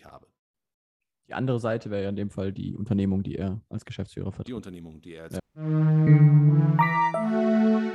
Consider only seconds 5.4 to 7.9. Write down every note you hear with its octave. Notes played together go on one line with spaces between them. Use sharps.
D#3
D3
E3
A#5 D6 B6
A3 F#4 E5